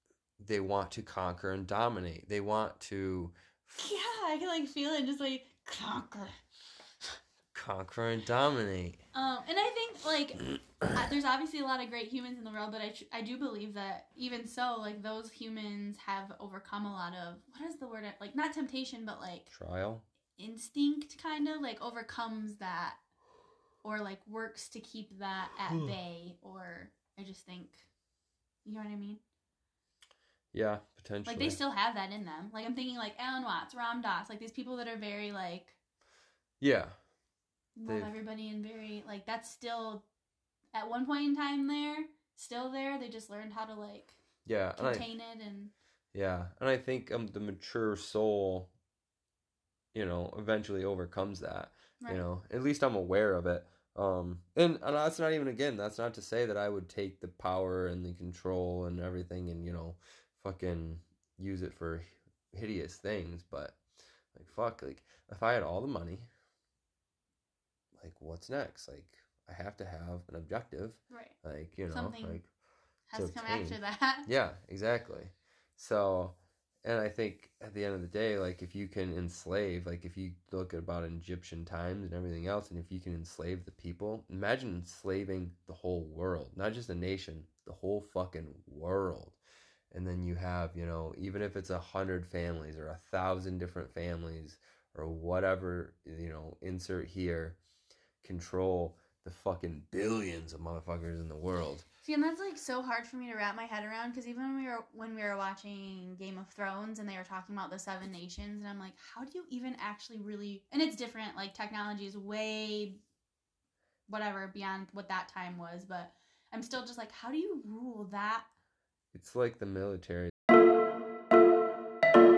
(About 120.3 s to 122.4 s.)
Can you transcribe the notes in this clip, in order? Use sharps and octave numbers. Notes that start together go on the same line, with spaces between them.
A#3 F4 A4 E5
A#3 F4 A4 E5
E5
A#3 F4 A4 D5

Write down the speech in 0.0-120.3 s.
they want to conquer and dominate. They want to Yeah, I can like feel it, just like conquer. conquer and dominate. Um, and I think like uh, there's obviously a lot of great humans in the world, but I tr- I do believe that even so, like those humans have overcome a lot of what is the word like not temptation, but like Trial. instinct kind of like overcomes that or like works to keep that at bay or I just think you know what I mean? Yeah, potentially. Like they still have that in them. Like I'm thinking like Alan Watts, Ram Dass, like these people that are very like yeah. love They've- everybody and very like that's still at one point in time there, still there. They just learned how to like Yeah. And I, contain it and Yeah, and I think um the mature soul, you know, eventually overcomes that. right. You know, at least I'm aware of it. Um, and, and that's not even again. That's not to say that I would take the power and the control and everything and you know, fucking use it for hideous things. But like, fuck, like if I had all the money, like what's next? Like I have to have an objective. right. Like you know, Something like Has to to come after that. yeah, exactly. So, and I think at the end of the day, like if you can enslave, like if you look at about Egyptian times and everything else, and if you can enslave the people, imagine enslaving the whole world, not just a nation, the whole fucking world. And then you have, you know, even if it's a hundred families or a thousand different families or whatever, you know, insert here, control the fucking billions of motherfuckers in the world. See, and that's like so hard for me to wrap my head around because even when we were when we were watching Game of Thrones and they were talking about the seven nations, and I'm like, how do you even actually really? And it's different. Like technology is way, whatever, beyond what that time was. But I'm still just like, how do you rule that? It's like the military.